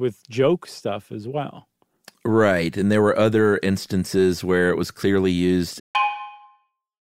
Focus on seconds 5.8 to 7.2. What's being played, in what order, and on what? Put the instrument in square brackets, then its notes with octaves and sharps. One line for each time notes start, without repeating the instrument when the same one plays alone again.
[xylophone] G#5 C6 D#7 G7